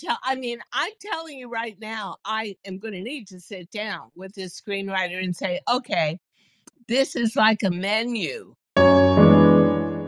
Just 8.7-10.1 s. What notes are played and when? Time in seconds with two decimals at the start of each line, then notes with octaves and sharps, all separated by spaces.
8.77 F#2 C#5
9.17 E3 G#3 B3 D4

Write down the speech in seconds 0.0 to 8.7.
Tel- I mean, I'm telling you right now, I am going to need to sit down with this screenwriter and say, okay, this is like a menu